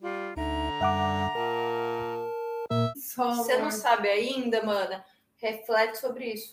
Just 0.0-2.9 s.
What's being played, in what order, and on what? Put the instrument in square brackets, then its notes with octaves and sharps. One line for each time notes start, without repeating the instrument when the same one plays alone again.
[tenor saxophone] G3 [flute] F4
[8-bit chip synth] D2 D#4 E5 [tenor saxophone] D3 [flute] A#5
[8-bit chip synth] F#2 G3 [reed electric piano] E5 F#5 D6
[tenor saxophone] A#2 [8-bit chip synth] A#4 A5
[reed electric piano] A#2 A#3 A#4 [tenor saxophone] E5